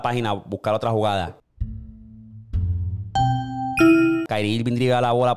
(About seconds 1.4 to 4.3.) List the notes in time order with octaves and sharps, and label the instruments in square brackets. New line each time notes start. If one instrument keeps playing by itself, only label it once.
[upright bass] A2
F2 G#2
[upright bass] B2 C4 [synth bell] G5
[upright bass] C3 D#3 [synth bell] E4 F6 D#7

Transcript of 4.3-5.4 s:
Kyrie Irving dribla la bola